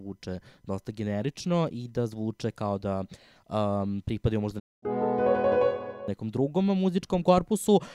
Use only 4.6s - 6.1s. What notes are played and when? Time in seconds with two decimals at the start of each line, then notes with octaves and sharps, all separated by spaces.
4.85 B2 G#3 B3 G#4
5.01 A4
5.18 B4
5.26 C#5
5.35 B4
5.44 C#5
5.52 B4
5.61 C#5